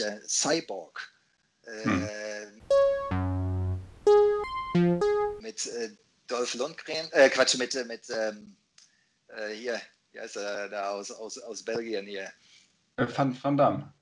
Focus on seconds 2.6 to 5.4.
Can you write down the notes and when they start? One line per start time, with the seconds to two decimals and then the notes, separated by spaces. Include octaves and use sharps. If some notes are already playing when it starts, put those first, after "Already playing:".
2.70 C#5
3.11 F#2
4.07 G#4
4.44 C6
4.75 F3
5.01 G#4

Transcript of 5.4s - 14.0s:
Mit Dolph Lundgren, äh, Quatsch, mit, mit ähm, hier, wie heißt er da aus, aus, aus Belgien hier? Van, Van Damme.